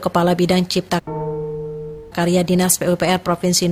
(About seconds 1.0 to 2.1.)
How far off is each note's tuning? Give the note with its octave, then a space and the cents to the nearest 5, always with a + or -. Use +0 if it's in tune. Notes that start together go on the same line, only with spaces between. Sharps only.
D#3 +15 A4 +45